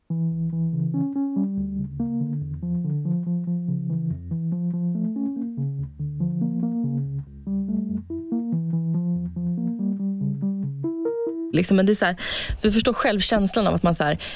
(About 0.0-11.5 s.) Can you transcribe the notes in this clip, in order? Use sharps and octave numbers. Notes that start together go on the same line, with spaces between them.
E3
C#2
E3
C#3
C#4
C#4
G3
D2
C#3
A#3
D3
E2
F3
D3
F3
F3
F3
C#3
E3
F2
E3
F3
F3
A3
C#4
A#3
C#3
D2
D3
F3
A#3
A#3
C#3
C#2
C#2
G3
A3
F2
E4
A#3
E3
E3
F3
E2
F3
A#3
G3
G3
C#3
G3
C#3
E4
A#4
E4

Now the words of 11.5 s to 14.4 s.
Liksom. Men det är så här, du förstår själv känslan av att man så här,